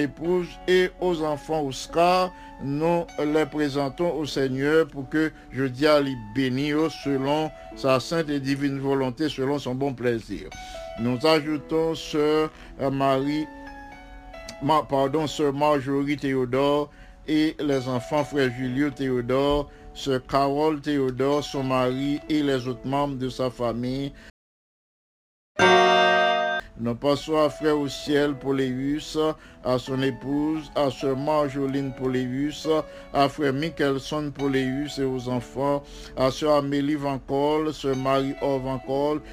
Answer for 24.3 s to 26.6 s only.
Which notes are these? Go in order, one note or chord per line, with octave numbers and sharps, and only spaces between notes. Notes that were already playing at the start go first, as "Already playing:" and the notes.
F#3 A#3 D#5 F5 G6